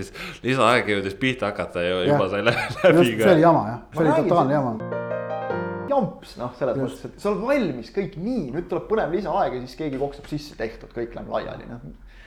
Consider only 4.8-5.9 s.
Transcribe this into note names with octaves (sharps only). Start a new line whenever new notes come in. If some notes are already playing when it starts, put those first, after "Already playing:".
Already playing: A#2 F3 C5
A#4 D5
C5 D#5
D#5 G5
C5
G2 F3 A#4